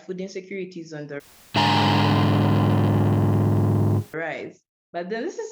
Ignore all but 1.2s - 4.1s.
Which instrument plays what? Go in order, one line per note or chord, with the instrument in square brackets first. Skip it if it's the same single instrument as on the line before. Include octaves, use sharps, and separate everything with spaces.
[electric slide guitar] G#2 D3 E5 G#5 A#5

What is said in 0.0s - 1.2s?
food insecurity is on the